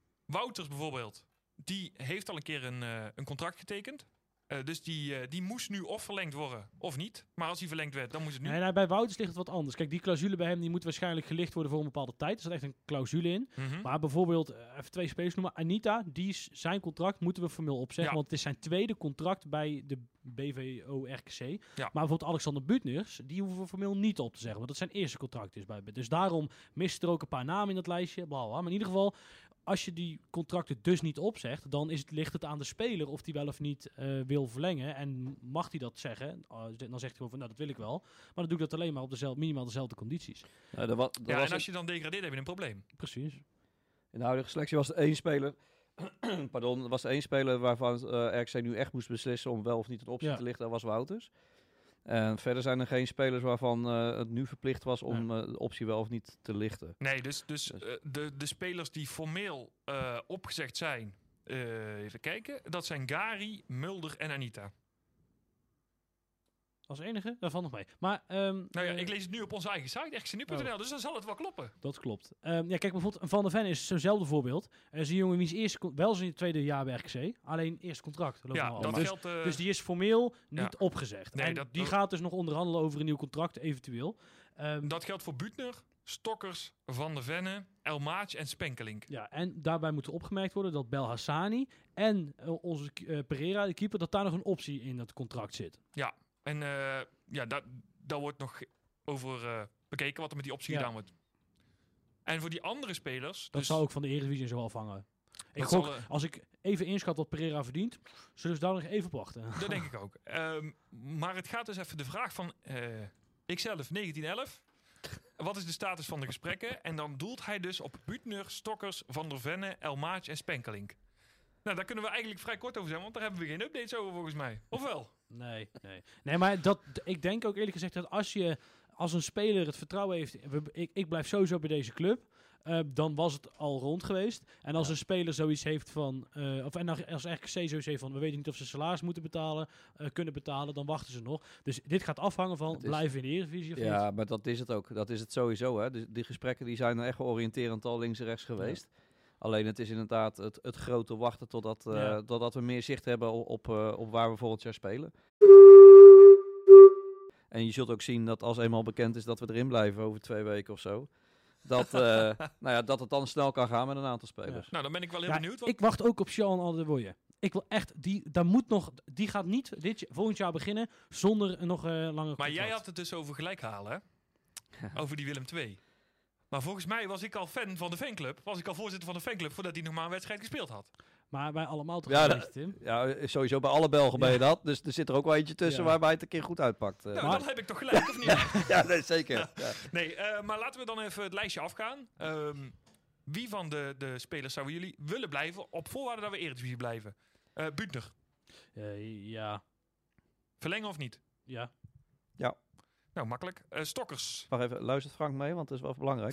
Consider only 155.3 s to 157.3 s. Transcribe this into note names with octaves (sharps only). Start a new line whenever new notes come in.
G#4
G4
G4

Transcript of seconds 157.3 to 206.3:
En je zult ook zien dat als eenmaal bekend is dat we erin blijven over twee weken of zo. Dat, eh, nou ja, dat het dan snel kan gaan met een aantal spelers. Nou, dan ben ik wel heel Ja, benieuwd. Want ik wacht ook op Sean Alderwoye. Ik wil echt, die, daar moet nog, die gaat niet dit, volgend jaar beginnen zonder nog eh langer Maar contract. jij had het dus over gelijk halen, hè? Over die Willem II. Maar volgens mij was ik al fan van de fanclub. Was ik al voorzitter van de fanclub voordat hij nog maar een wedstrijd gespeeld had. Maar wij allemaal toch Ja, ja, Tim? Ja, sowieso bij alle Belgen ben je dat. Dus er zit er ook wel eentje tussen Ja. waarbij het een keer goed uitpakt. eh. Nou, Maar- dan heb ik toch gelijk, of niet? ja, nee, zeker. Ja. Nee, eh, maar laten we dan even het lijstje afgaan. Ehm, wie van de, de spelers zouden jullie willen blijven op voorwaarde dat we Eredivisie blijven? Eh Buutner, Eh, ja, verlengen of niet? ja. Nou, makkelijk. Eh, Stokkers. Wacht even, luistert Frank mee, want dat is wel belangrijk.